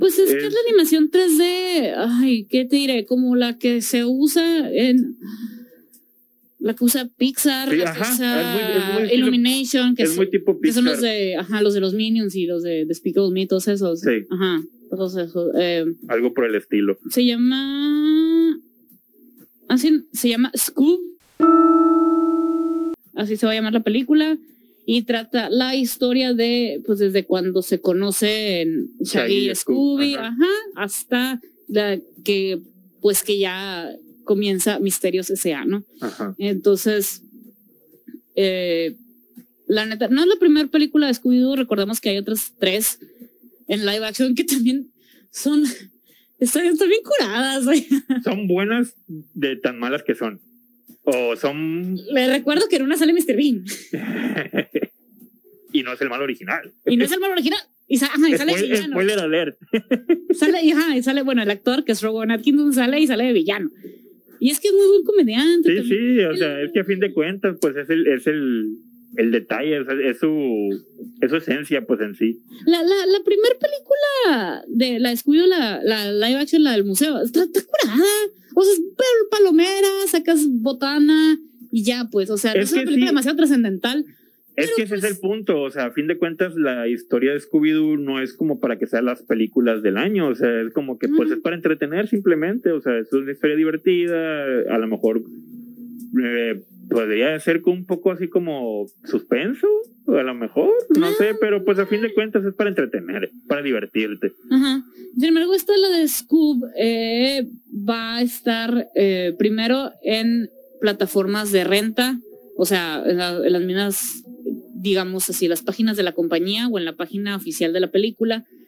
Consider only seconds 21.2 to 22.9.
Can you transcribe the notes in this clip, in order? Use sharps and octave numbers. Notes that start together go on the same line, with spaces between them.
D#4 E4 E6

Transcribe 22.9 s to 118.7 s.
así se va a llamar la película. Y trata la historia de, pues desde cuando se conocen Shaggy Shaggy y y Scoob, Scooby, ajá. ajá, hasta la que, pues que ya comienza Misterios S.A., ¿no? Ajá. Entonces, eh, la neta, no es la primera película de Scooby-Doo, recordemos que hay otras tres en live action que también son, están, están bien curadas. güey. Son buenas de tan malas que son. O son. Le recuerdo que en una sale Mr. Bean y no es el mal original. y no es el malo original. Y, sa- ajá, y sale Spoil- villano. spoiler alert. Sale, y, ajá, y sale, bueno, el actor que es Rowan Atkinson sale y sale de villano. Y es que es muy buen comediante. Sí, también. sí, o sea, es que a fin de cuentas, pues es el, es el, el detalle, sea, es su, es su esencia, pues en sí. La, la, la primera película de la Scooby, la, la live action, la del museo, está, está curada. O sea, es palomera, sacas botana y ya, pues. O sea, no Es es una película sí. demasiado trascendental. Es que ese es el punto, o sea, a fin de cuentas, la historia de Scooby-Doo no es como para que sean las películas del año, o sea, es como que, pues, Ujú. es para entretener simplemente, o sea, es una historia divertida, a lo mejor eh, podría ser un poco así como suspenso, a lo mejor, no sé, pero pues a fin de cuentas es para entretener, para divertirte. Ajá. Sin embargo, esta la de Scoob eh, va a estar eh, primero en plataformas de renta, o sea, en, la- en las mismas, digamos así, las páginas de la compañía o en la página oficial de la película.